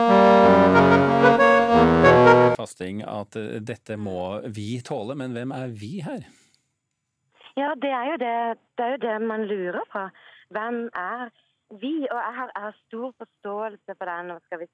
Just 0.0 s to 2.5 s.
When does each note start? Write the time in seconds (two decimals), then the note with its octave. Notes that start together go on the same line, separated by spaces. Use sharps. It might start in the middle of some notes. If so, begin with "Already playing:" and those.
Already playing: A#3
0.09 G3
0.42 F#2
0.74 C#3 A#4
0.90 A#4
1.07 A#3
1.23 B4
1.39 A#3 C#5
1.71 E2
2.03 B2 C#5
2.26 A#4